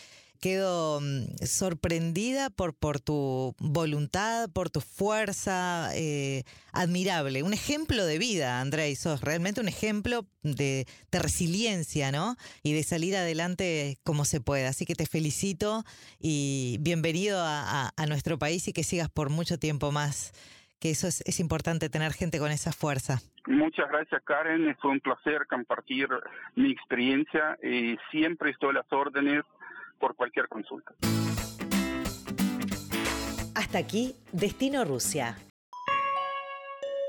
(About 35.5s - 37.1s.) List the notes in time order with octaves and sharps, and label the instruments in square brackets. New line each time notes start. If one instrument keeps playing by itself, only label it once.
[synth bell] B5
[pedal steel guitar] C#5 [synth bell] C6 C7 D7
[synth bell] F#5 F#7
C#5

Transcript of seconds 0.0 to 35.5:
quedo mm, sorprendida por, por tu voluntad, por tu fuerza, eh, admirable. Un ejemplo de vida, André, sos realmente un ejemplo de, resiliencia, ¿no? Y de salir adelante como se pueda. Así que te felicito y bienvenido a, nuestro país y que sigas por mucho tiempo más que eso es, importante tener gente con esa fuerza. Muchas gracias Karen, fue un placer compartir mi experiencia siempre estoy a las órdenes por cualquier consulta. Hasta aquí, Destino Rusia.